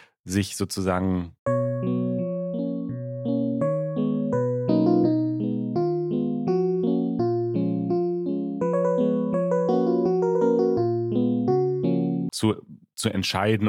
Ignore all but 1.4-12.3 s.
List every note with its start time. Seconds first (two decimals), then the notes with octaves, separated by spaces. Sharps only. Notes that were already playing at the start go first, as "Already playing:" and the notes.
1.46 B2 C#5
1.83 F#3 B3
2.19 F3
2.54 A#3 C#4
2.89 B2
3.25 A#3 C#4
3.61 D#3 C#5
3.96 G#3 B3
4.33 B2 B4
4.68 F#3 A#3 C#4 D#4
4.86 F4
5.04 B2 D#4
5.40 G#3 B3
5.75 D#3 F4
6.11 G#3 B3
6.47 F3 F#4
6.83 A#3 C#4
7.19 A#2 F4
7.54 F3 G#3 C#4
7.90 F3 F4
8.26 G#3 C#4
8.61 F3 B4
8.73 C#5
8.85 B4
8.98 G#3 B3
9.33 F3 C#5
9.51 B4
9.69 A#3 C#4 F#4
9.86 F4
10.05 F3 F#4
10.22 A#4
10.35 B4
10.41 A#3 C#4 A#4
10.59 F#4
10.77 A#2 F4
11.12 G#3 B3
11.48 C#3 F#4
11.83 F3 A#3 C#4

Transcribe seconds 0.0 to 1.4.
sich sozusagen